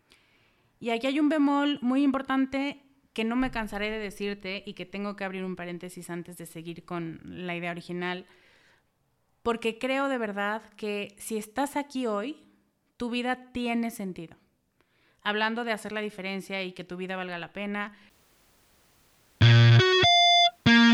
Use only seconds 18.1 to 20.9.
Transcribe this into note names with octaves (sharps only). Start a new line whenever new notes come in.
A#2
F#4
F5
A#3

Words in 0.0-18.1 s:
Y aquí hay un bemol muy importante que no me cansaré de decirte y que tengo que abrir un paréntesis antes de seguir con la idea original, porque creo de verdad que si estás aquí hoy, tu vida tiene sentido. Hablando de hacer la diferencia y que tu vida valga la pena,